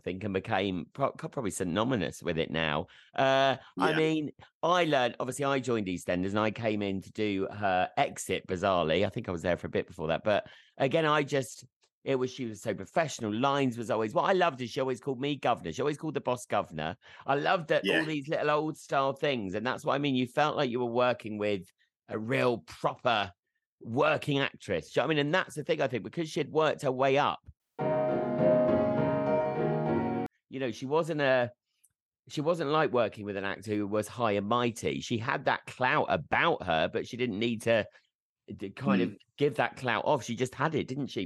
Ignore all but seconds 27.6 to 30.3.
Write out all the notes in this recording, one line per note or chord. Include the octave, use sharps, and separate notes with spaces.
C#3 G#3 D#4 F#4 A#4
B2 G#3 B3 F4
C#3 F3 G#3 B3 D#4
A#2 G#3 C#4 G#4
C#3 G#3 D#4 A#4
G#3 D#4 F#4 A#4
D#3 A#3 F4 G#4
A#2 F#3 C#4 F#4 A#4